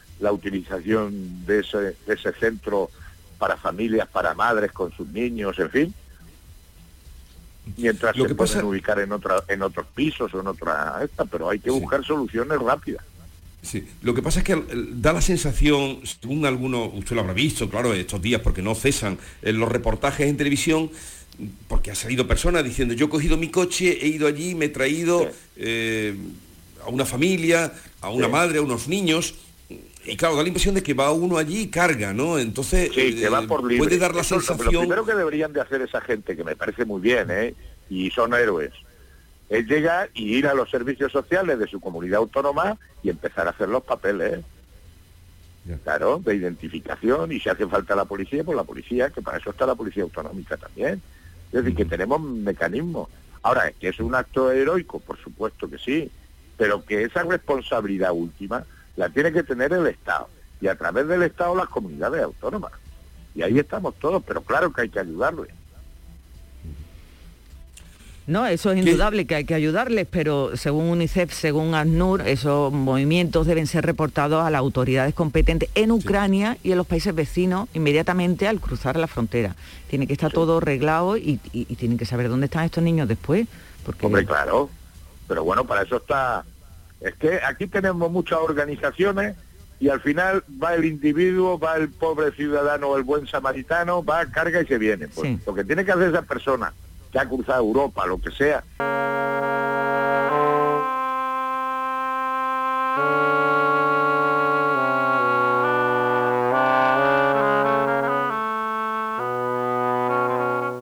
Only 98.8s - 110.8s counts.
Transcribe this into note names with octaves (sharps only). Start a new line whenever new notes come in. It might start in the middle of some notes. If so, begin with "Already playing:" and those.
Already playing: C#3 A#3
A#3
D3 C4
D3 C#4
C3
B2
D4
C3 D4
C#3
A3
G#3
A3
A#3
A#3
B3
A3
B2 B3
C#4
C4
C#4
C#4